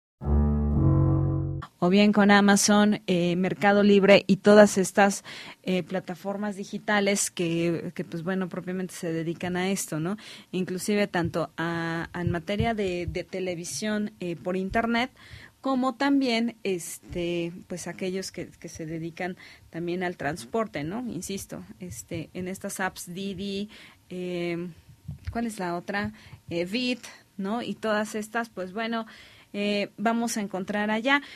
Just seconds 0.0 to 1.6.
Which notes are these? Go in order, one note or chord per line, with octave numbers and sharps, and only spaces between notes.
D2
F#1